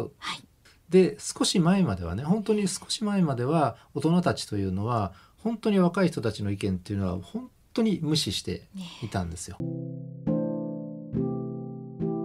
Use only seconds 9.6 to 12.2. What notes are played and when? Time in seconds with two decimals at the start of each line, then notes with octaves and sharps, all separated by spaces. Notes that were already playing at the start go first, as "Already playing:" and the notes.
Already playing: C3 E3 C4
10.27 E3 A3 D4 C5
11.13 C3 E3 A3 C4 G4
12.00 E3 A3 E4 G4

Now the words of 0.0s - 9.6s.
はいで、少し前まではね、本当に少し前までは大人たちというのは本当に若い人たちの意見っていうのは本当に無視していたんですよ。